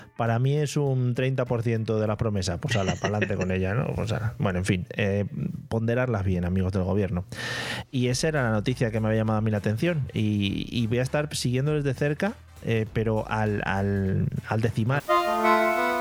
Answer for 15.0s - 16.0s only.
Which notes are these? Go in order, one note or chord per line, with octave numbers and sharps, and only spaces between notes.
F4 D#5 F5
A3
F4 E5 F#5
F4
B3